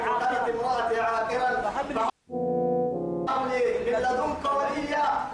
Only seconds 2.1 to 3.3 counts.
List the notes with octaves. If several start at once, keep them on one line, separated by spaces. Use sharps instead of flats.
F2 D3 F3 A#3 B3
D#2 C#3 F3